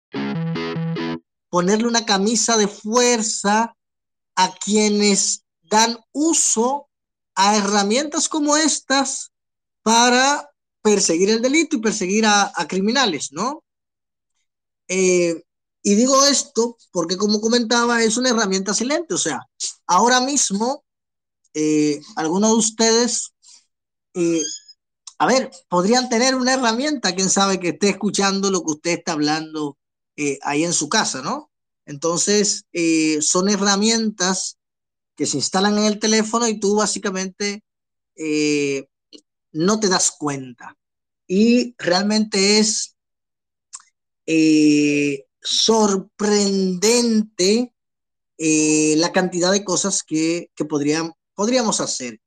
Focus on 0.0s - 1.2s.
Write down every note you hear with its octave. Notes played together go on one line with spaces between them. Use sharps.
G#3 C#4 G#4
E3
B3 E4 G#4
E3
B3 E4 G#4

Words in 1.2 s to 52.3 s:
ponerle una camisa de fuerza a quienes dan uso a herramientas como estas para perseguir el delito y perseguir a, criminales, ¿no? Eh, y digo esto porque, como comentaba, es una herramienta silente. O sea, ahora mismo, eh, algunos de ustedes, eh, a ver, podrían tener una herramienta, quién sabe que esté escuchando lo que usted está hablando ahí en su casa, ¿no? Entonces, son herramientas que se instalan en el teléfono y tú básicamente no te das cuenta. Y realmente es eh, sorprendente eh, la cantidad de cosas que, podríamos hacer.